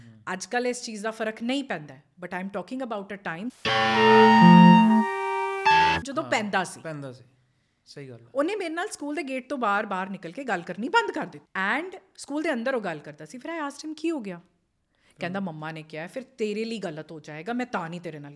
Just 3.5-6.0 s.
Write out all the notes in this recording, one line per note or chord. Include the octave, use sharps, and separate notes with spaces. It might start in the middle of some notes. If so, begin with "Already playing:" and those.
A3 C#5 G5
A4 A#5
F3
G4 A#5
E2 A5 G#6